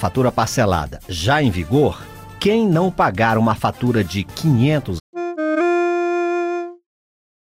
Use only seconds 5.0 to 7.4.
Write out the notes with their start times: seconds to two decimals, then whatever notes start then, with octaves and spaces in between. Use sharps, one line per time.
5.15 F4
5.37 D#4
5.56 D#4
5.60 F4